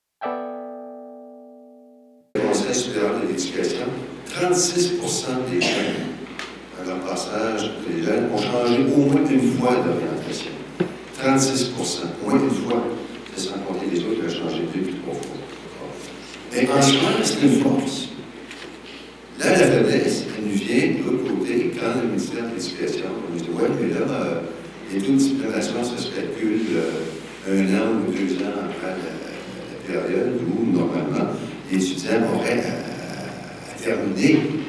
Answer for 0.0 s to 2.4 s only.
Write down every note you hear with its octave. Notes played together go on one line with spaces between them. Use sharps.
B3 A4 D5 E5 G5 G#5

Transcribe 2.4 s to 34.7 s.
de Conseil supérieur de l'éducation, 36% des jeunes, à leur passage, ont changé au moins une fois d'orientation. 36 au moins une fois, c'est sans compter les autres qui ont changé deux puis trois fois. Mais en soi, c'est une force. Là, la faiblesse, elle vient de l'autre côté, quand le ministère de l'Éducation on dit Ouais, mais là, euh, les taux de diplomation, ça se calcule euh, un an ou deux ans après la, période où, normalement, les étudiants auraient à, terminer